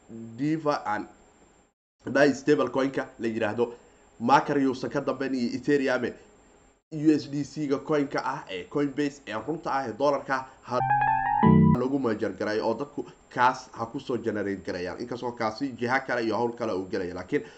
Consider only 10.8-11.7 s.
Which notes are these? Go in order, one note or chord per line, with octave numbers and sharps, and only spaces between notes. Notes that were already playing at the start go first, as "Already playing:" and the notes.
Already playing: C3 G5 A5
G#5
G#5
A5
A#5
F#2 D#3 F#3 A3 B5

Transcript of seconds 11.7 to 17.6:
lagu majargarayo oo dadku kaas ha ku soo generate garayaan. Inkastoo kaasi jiha kale iyo howl kale uu gelaya laakiin